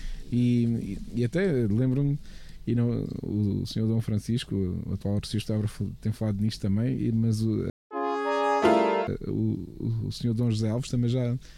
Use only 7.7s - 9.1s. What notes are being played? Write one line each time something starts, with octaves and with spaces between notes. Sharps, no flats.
C#4 F4 G#4
D5 G#5 A#5
G3 A3 E4 F4 A4 A#4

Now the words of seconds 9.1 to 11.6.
o, o senhor Dom José Alves também já